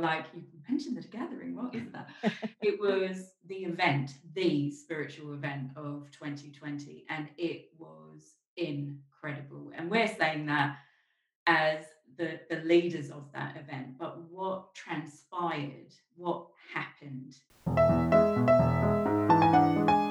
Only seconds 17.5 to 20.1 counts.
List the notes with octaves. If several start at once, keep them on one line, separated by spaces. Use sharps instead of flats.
E1
E5
E2
G#3 E5
B2
E5
E1
G#3
G#2
E3 A5
G#5
D4 F#5
G#3
G#5